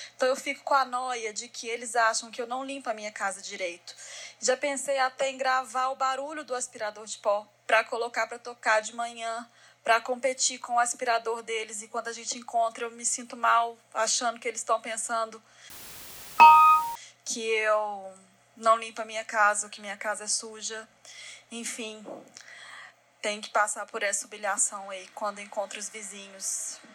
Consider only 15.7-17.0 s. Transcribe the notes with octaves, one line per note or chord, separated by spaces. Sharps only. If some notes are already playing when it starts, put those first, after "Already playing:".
A#5 D#6